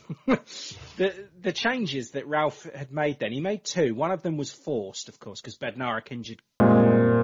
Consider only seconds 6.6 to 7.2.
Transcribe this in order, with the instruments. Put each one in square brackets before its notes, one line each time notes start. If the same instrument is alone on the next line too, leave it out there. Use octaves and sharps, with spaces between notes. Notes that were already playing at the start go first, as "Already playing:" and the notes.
Already playing: [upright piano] A#2 G3 C4 [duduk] G#3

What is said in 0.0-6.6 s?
the the changes that Ralph had made then he made two. One of them was forced, of course, because Bednarek injured.